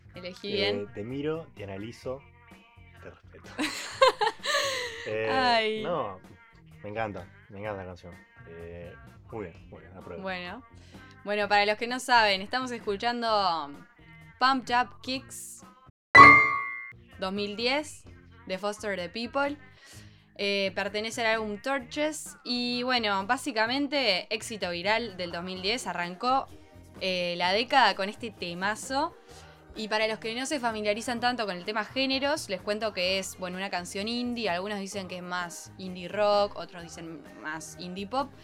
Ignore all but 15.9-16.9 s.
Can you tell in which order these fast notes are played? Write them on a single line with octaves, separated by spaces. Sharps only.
B6 C#6 D6 C7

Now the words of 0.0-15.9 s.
Elegí Eh, bien. te miro, te analizo, te respeto. Eh, Ay. No, me encanta, me encanta la canción. Eh, muy bien, muy bien, apruebo. Bueno. Bueno, para los que no saben, estamos escuchando Pumped Up Kicks